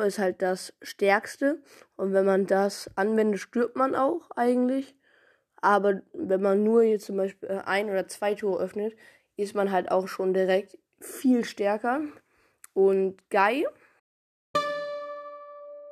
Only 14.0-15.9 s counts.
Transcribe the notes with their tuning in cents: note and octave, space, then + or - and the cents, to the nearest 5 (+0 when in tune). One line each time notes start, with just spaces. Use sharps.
D5 -15